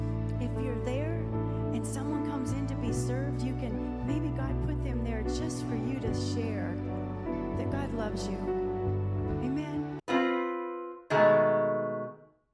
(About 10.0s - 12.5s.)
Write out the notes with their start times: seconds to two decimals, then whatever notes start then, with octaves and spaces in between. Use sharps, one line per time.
10.08 C4 F4 B4
11.10 B2 D#3 G#3 A3